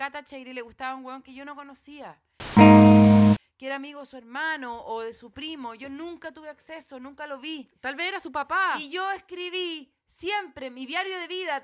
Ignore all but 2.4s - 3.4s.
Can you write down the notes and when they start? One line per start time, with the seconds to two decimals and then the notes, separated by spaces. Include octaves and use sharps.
2.57 G#2 A#3 D#4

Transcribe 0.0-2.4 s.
Cata Cheire le gustaba un weón que yo no conocía,